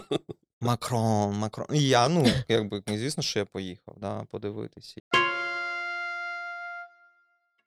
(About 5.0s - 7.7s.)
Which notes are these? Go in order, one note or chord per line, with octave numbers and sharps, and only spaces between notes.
F4 C#5 F5 C6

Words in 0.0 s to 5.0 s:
Макрон, Макрон. І я, ну, якби, звісно, що я поїхав, да, подивитися.